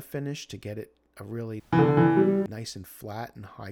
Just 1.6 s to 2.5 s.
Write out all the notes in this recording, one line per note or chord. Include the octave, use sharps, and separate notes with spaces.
E3
D3
E3
G3